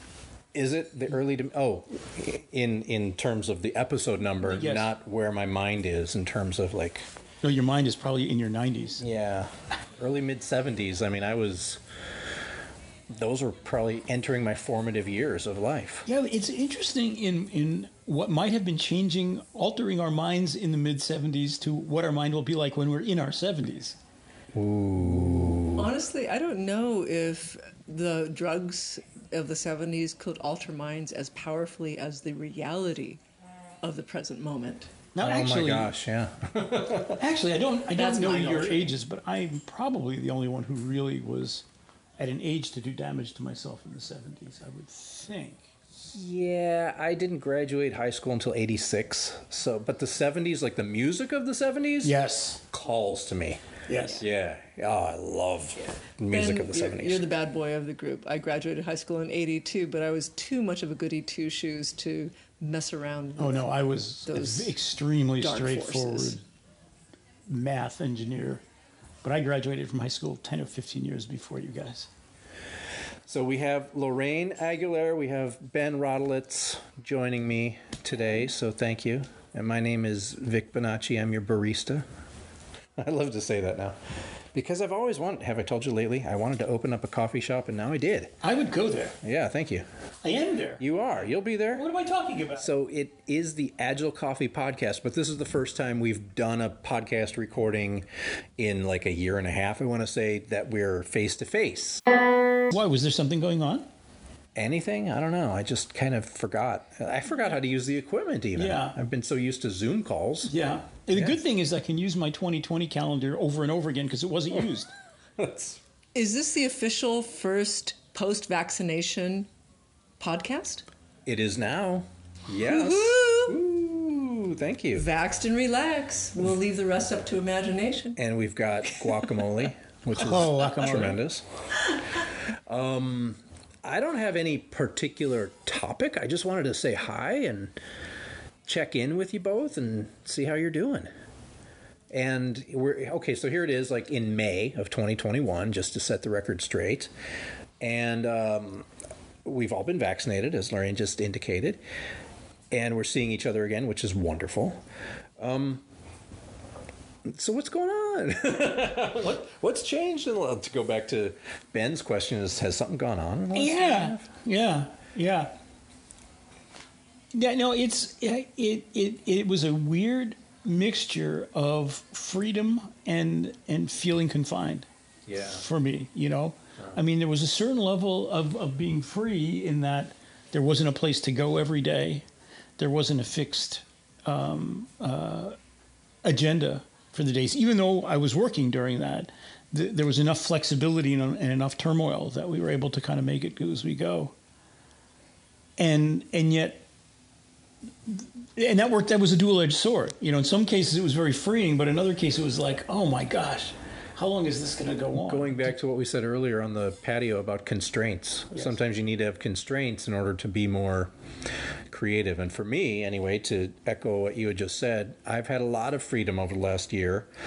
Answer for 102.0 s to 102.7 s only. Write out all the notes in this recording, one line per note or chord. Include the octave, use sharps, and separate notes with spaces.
B3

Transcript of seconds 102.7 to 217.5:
Why was there something going on? Anything? I don't know. I just kind of forgot. I forgot how to use the equipment even. Yeah. I've been so used to Zoom calls. Yeah. And the good thing is I can use my 2020 calendar over and over again because it wasn't used. That's Is this the official first post vaccination podcast? it is now. Yes. Woo! Ooh, thank you. Vaxxed and relax. We'll leave the rest up to imagination. And we've got guacamole, which is Oh, guacamole. tremendous. Um, I don't have any particular topic. I just wanted to say hi and check in with you both and see how you're doing. And we're okay. So here it is, like in May of 2021, just to set the record straight. And um, we've all been vaccinated, as Lorraine just indicated, and we're seeing each other again, which is wonderful. Um, so what's going on? what, what's changed? In, the- to go back to Ben's question, is has something gone on? in the last year and a Yeah, half? yeah, yeah. Yeah, no, it's it it it, it was a weird mixture of freedom and and feeling confined yeah. for me. You know, I mean, there was a certain level of of being free in that there wasn't a place to go every day, there wasn't a fixed um, uh, agenda for the days. Even though I was working during that, th- there was enough flexibility and, and enough turmoil that we were able to kind of make it go as we go. And and yet, and that worked. That was a dual edged sword. You know, in some cases it was very freeing, but in other cases it was like, oh my gosh, how long is this going to go on? Going back to what we said earlier on the patio about constraints. Yes. Sometimes you need to have constraints in order to be more creative. And for me, anyway, to echo what you had just said, I've had a lot of freedom over the last year